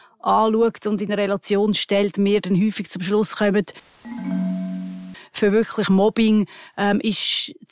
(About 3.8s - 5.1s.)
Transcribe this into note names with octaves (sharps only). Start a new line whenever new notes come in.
A#3
C4
F#3
C#4
F#3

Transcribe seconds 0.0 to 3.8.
anschaut und in Relation stellt, wir dann häufig zum Schluss kommen,